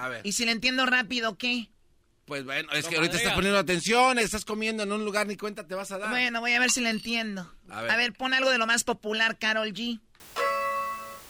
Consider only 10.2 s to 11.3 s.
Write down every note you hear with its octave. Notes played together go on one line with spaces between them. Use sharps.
A3 C#5 E5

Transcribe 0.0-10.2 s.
a ver. Y si la entiendo rápido, ¿qué? Pues bueno, es que ahorita diga. estás poniendo atención, estás comiendo en un lugar ni cuenta te vas a dar. Bueno, voy a ver si la entiendo. A A ver. ver, pon algo de lo más popular, Carol G.